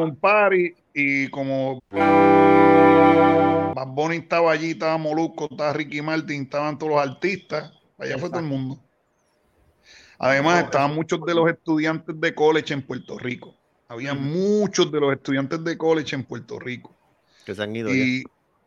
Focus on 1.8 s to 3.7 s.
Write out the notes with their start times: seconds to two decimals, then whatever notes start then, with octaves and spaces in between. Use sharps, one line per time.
1.93 G2 E3 G3